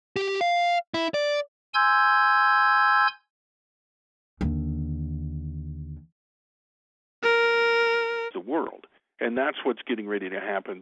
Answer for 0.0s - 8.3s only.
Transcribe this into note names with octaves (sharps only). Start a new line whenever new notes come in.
G4
F5
E4
D5
G#5 C6 E6 G6 G#6
D#2 D3
A#4